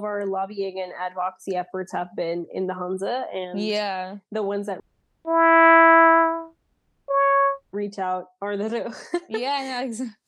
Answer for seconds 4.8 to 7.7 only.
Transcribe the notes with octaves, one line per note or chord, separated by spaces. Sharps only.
E4
C#5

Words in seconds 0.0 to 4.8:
our lobbying and advocacy efforts have been in the Hanze, and yeah, the ones that